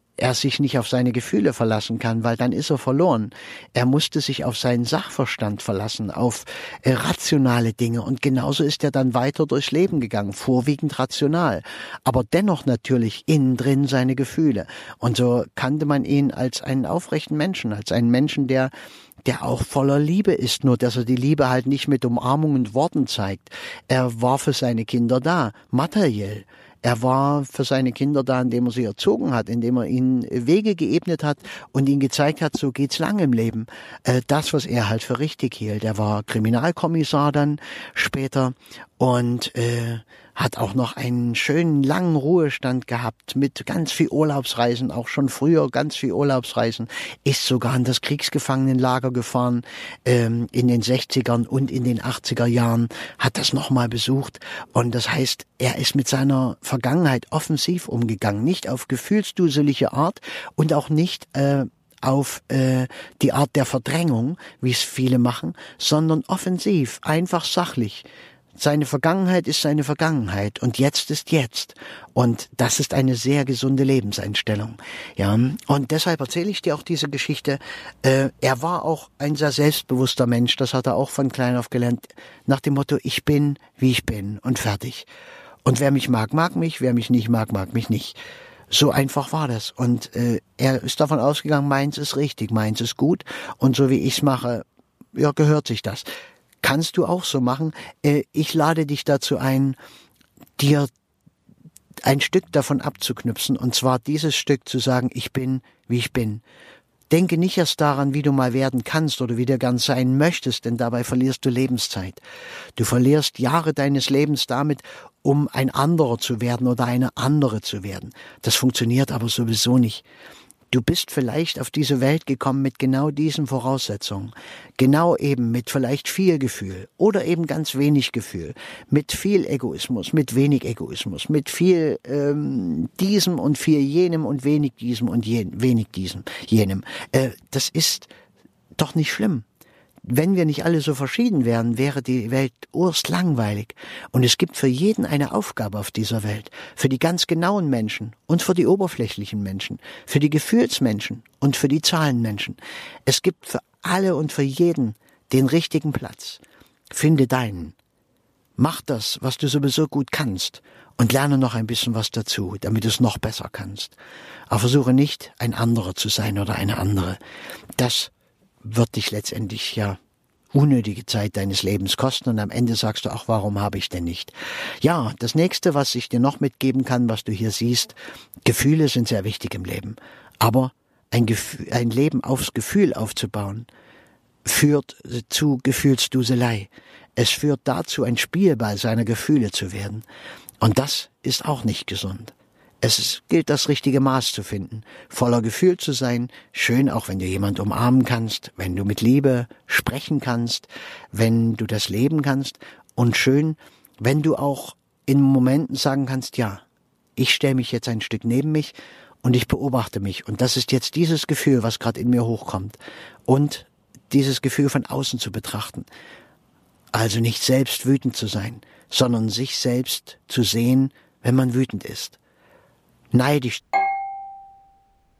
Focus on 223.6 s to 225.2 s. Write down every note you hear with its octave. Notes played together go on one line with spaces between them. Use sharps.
G5